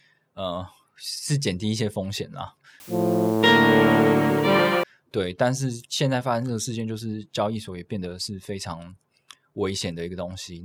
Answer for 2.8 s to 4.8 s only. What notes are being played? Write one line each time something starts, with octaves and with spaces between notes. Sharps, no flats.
A2 F3
D3 F#3 A#3 A#4
F3 G3 D5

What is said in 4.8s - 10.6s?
对，但是现在发生这个事件，就是交易所也变得是非常危险的一个东西。